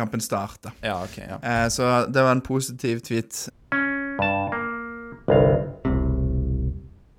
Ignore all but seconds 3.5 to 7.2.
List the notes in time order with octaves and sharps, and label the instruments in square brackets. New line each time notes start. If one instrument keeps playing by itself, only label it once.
[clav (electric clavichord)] C#4
G2 A5
A#3
G1 C2 F5
[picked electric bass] E1 C2 A2 C3